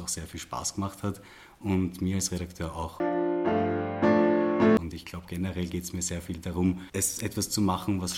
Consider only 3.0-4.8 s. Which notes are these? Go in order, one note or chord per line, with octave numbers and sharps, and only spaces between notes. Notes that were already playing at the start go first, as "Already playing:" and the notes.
Already playing: F3 D4 F4
G2 F3 A3 F4
A2 F3 D4
A2 F3 A3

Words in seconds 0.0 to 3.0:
auch sehr viel Spaß gemacht hat und mir als Redakteur auch.